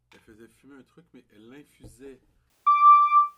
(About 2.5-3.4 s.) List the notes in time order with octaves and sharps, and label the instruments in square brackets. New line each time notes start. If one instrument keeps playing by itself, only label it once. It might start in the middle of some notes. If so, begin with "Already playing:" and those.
[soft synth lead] D6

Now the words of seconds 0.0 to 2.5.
elle faisait fumer un truc, mais elle l'infusait